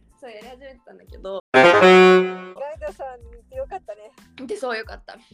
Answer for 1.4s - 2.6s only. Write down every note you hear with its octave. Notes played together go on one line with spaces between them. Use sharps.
C3
F3
G#2
F#3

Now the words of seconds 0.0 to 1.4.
そうやり始めてたんだけど。